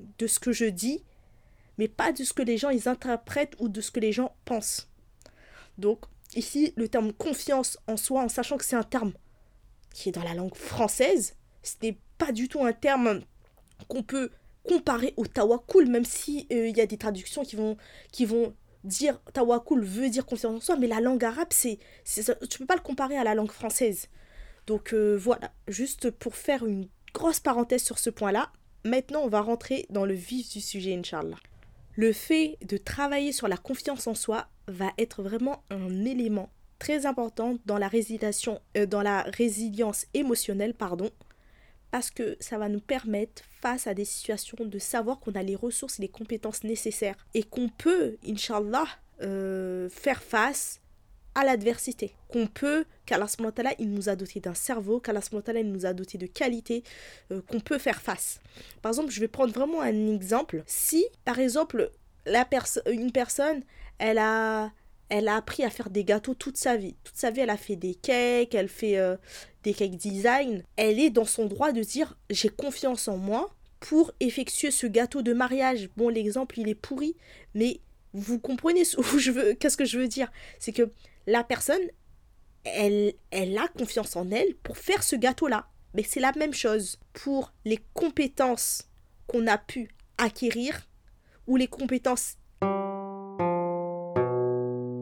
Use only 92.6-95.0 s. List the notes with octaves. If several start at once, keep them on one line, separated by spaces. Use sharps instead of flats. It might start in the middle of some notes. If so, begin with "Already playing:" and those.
G3
F3
B2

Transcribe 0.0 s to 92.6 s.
de ce que je dis mais pas de ce que les gens ils interprètent ou de ce que les gens pensent. Donc ici, le terme confiance en soi, en sachant que c'est un terme qui est dans la langue française, ce n'est pas du tout un terme qu'on peut comparer au tawakul, même si euh, il y a des traductions qui vont, qui vont dire tawakul veut dire confiance en soi, mais la langue arabe, c'est, tu peux pas le comparer à la langue française. Donc euh, voilà, juste pour faire une grosse parenthèse sur ce point-là, maintenant on va rentrer dans le vif du sujet, Inch'Allah. Le fait de travailler sur la confiance en soi va être vraiment un élément très important dans la, euh, dans la résilience émotionnelle, pardon, parce que ça va nous permettre, face à des situations, de savoir qu'on a les ressources et les compétences nécessaires et qu'on peut, Inch'Allah, euh, faire face à l'adversité. Qu'on peut, qu'Allah là il nous a doté d'un cerveau, qu'Allah là il nous a doté de qualités, euh, qu'on peut faire face. Par exemple, je vais prendre vraiment un exemple. Si, par exemple, la une personne, elle a elle a appris à faire des gâteaux toute sa vie. Toute sa vie, elle a fait des cakes, elle fait euh, des cakes design. Elle est dans son droit de dire j'ai confiance en moi pour effectuer ce gâteau de mariage. Bon, l'exemple, il est pourri, mais vous comprenez ce je veux, qu'est-ce que je veux dire? C'est que la personne, elle, elle a confiance en elle pour faire ce gâteau-là. Mais c'est la même chose pour les compétences qu'on a pu acquérir ou les compétences